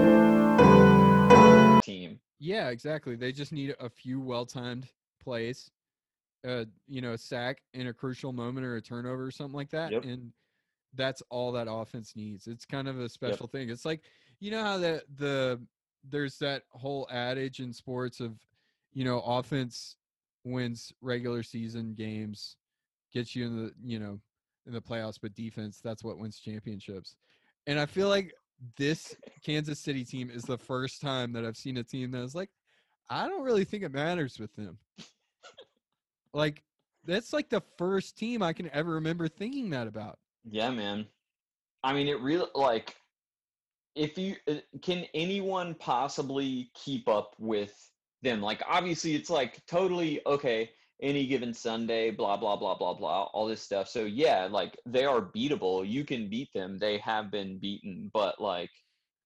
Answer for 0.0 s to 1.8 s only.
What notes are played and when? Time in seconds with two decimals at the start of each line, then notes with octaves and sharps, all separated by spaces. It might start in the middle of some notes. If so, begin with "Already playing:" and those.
Already playing: E3 A3 D4 C5
0.58 F2 D3 G3 B4
1.30 C#3 F#3 A3 C#4 B4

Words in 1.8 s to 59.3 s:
team. Yeah, exactly. They just need a few well-timed plays, uh, you know, a sack in a crucial moment or a turnover or something like that, Yep. and that's all that offense needs. It's kind of a special thing. It's like you know how the the there's that whole adage in sports of, you know, offense wins regular season games, gets you in the you know in the playoffs, but defense that's what wins championships. And I feel like this Kansas City team is the first time that I've seen a team that is like, I don't really think it matters with them. like, that's like the first team I can ever remember thinking that about. Yeah, man. I mean, it really like if you uh, can anyone possibly keep up with them? Like obviously it's like totally okay any given Sunday, blah blah blah blah blah, all this stuff. So yeah, like they are beatable. You can beat them. They have been beaten, but like